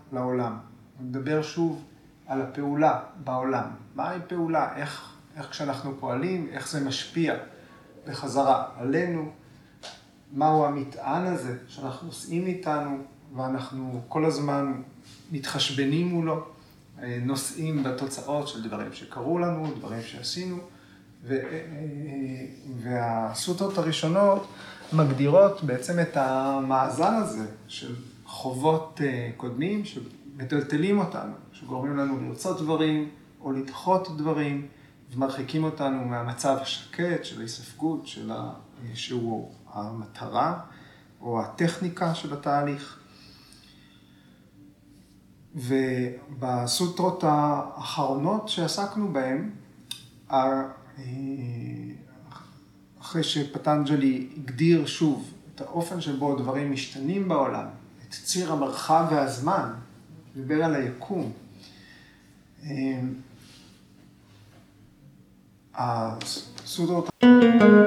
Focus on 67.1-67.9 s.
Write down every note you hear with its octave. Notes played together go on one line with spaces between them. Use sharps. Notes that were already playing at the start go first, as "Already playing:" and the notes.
B3
A#3
G#3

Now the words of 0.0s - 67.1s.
לעולם. הוא מדבר שוב על הפעולה בעולם. מהי פעולה? איך, איך כשאנחנו פועלים, איך זה משפיע בחזרה עלינו, מהו המטען הזה שאנחנו נושאים איתנו, ואנחנו כל הזמן מתחשבנים מולו, נושאים בתוצאות של דברים שקרו לנו, דברים שעשינו. והסוטרות הראשונות מגדירות בעצם את המאזן הזה של חובות קודמים שמטלטלים אותנו, שגורמים לנו לרצות דברים או לדחות דברים, ומרחיקים אותנו מהמצב השקט של ההיספגות, שהוא המטרה או הטכניקה של התהליך. ובסוטרות האחרונות שעסקנו בהן, אחרי שפטנג'לי הגדיר שוב את האופן שבו דברים משתנים בעולם, את ציר המרחב והזמן, דיבר על היקום. הסוטרות